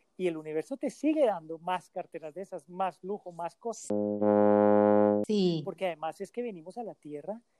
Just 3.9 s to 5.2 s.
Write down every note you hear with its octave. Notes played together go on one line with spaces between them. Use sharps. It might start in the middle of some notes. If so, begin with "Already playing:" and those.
Already playing: G#2
G#2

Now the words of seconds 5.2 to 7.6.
Sí. Porque además es que venimos a la tierra